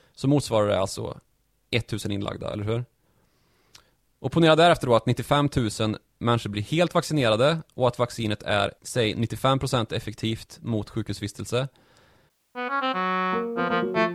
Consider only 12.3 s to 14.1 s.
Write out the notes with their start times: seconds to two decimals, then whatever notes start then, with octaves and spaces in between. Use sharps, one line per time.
12.56 B3
12.69 C#4
12.82 C4
12.94 F#3
13.33 A#3
13.57 F3 B3
13.70 F3 A#3
13.82 F#3
13.95 F3 A3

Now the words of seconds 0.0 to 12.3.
så motsvarar det alltså 1000 inlagda, eller hur? Och ponera därefter då att 95 000 människor blir helt vaccinerade och att vaccinet är, säg 95% effektivt mot sjukhusvistelse.